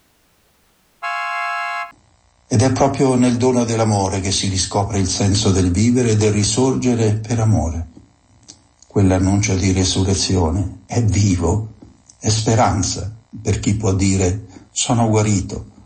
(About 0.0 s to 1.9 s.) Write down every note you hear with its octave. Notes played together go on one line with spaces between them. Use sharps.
F5 G#5 C6 C#6 E6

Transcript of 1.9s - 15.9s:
ed è proprio nel dono dell'amore che si riscopre il senso del vivere e del risorgere per amore. Quell'annuncio di resurrezione è vivo, è speranza per chi può dire sono guarito,